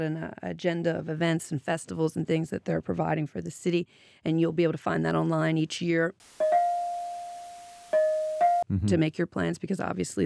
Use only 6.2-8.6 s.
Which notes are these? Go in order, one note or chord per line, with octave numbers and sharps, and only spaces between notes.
D#5
F5
D#5
F5